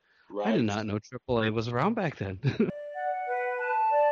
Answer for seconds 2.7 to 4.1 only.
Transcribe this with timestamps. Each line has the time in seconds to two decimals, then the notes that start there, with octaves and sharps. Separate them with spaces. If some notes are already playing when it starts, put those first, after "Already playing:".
Already playing: D5
2.94 F#5
3.26 B4
3.59 A5
3.90 D5